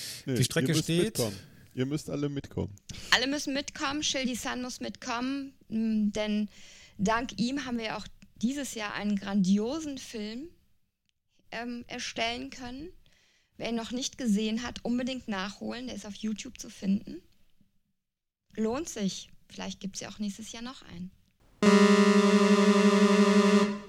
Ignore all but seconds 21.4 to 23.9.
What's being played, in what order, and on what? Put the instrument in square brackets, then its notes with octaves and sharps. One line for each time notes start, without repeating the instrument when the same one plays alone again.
[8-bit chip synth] G3 G#3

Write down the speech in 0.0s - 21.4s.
Nee, die Strecke ihr steht. Mitkommen. Ihr müsst alle mitkommen. Alle müssen mitkommen, Schildi Sun muss mitkommen, denn dank ihm haben wir auch dieses Jahr einen grandiosen Film ähm, erstellen können. Wer ihn noch nicht gesehen hat, unbedingt nachholen. Der ist auf YouTube zu finden. Lohnt sich. Vielleicht gibt es ja auch nächstes Jahr noch einen.